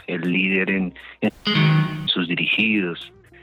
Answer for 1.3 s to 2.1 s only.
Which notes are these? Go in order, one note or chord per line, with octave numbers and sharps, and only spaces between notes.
G#3
D#3 F#3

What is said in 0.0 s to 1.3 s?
el líder en, en,